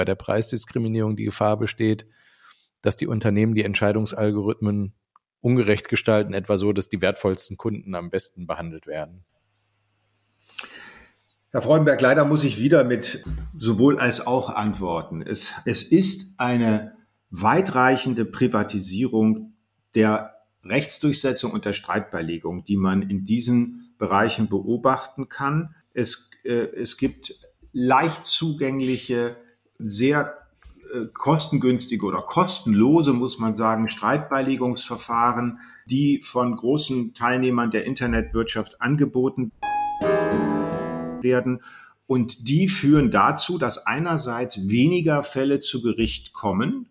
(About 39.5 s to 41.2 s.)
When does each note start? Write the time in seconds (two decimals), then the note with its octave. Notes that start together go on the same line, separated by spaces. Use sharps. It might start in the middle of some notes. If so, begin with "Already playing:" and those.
39.63 G#5
40.01 D#2 E3 G3 G#3 D#4 G4
40.32 A3 D4
40.72 B3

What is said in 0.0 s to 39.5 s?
der Preisdiskriminierung die Gefahr besteht, dass die Unternehmen die Entscheidungsalgorithmen ungerecht gestalten, etwa so, dass die wertvollsten Kunden am besten behandelt werden? Herr Freudenberg, leider muss ich wieder mit sowohl als auch antworten. Es, es ist eine weitreichende Privatisierung der Rechtsdurchsetzung und der Streitbeilegung, die man in diesen Bereichen beobachten kann. Es, äh, es gibt leicht zugängliche, sehr äh, kostengünstige oder kostenlose, muss man sagen, Streitbeilegungsverfahren, die von großen Teilnehmern der Internetwirtschaft angeboten